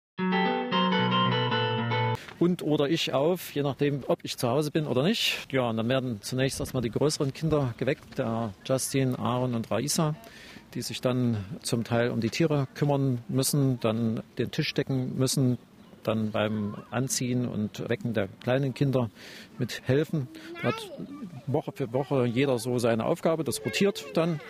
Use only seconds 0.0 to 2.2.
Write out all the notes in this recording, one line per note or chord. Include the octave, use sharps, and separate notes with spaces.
F#3
G4 A4
B3
F#3 A#4 C5
A4 B4
B2
A#4 C5
B2
A4 B4
A#2 A4 B4
A#2
A4 B4